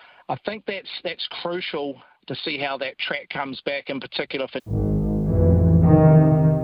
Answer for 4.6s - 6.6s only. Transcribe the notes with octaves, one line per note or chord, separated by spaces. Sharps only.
G#1
A1 F2 E3
C3 D#3